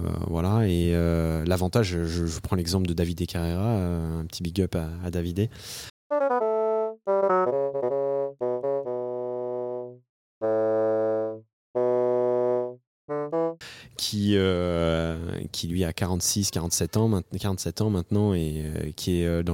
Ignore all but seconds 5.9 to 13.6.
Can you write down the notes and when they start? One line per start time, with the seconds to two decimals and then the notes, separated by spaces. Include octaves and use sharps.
6.11 D4
6.20 C#4
6.30 B3
6.40 A3
7.07 G3
7.22 G3
7.29 F#3
7.46 B2
7.52 C#3
7.74 C#3
7.82 B2
7.90 C#3
8.41 B2
8.63 C#3
8.86 B2
10.42 A2
11.76 B2
13.09 D3
13.32 E3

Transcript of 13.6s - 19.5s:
qui, euh, qui lui a 46, 47 ans, 47 ans maintenant et euh, qui est euh, dans